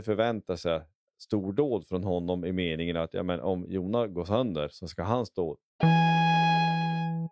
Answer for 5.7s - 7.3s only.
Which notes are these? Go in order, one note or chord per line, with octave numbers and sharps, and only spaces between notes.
E3 G#5